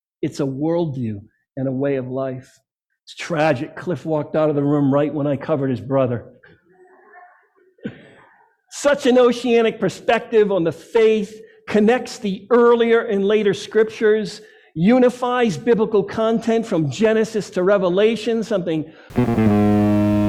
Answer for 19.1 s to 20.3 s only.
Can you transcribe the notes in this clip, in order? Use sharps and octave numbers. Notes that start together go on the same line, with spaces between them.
B2
A#2
A2
G#2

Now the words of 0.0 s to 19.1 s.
It's a worldview and a way of life. It's tragic. Cliff walked out of the room right when I covered his brother. Such an oceanic perspective on the faith connects the earlier and later scriptures unifies biblical content from Genesis to Revelation, something